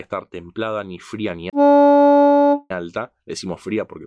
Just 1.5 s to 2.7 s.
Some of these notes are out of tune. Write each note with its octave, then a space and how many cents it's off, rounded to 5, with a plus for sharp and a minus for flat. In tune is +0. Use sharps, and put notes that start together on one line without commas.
D4 -45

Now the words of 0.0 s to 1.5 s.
estar templada, ni fría ni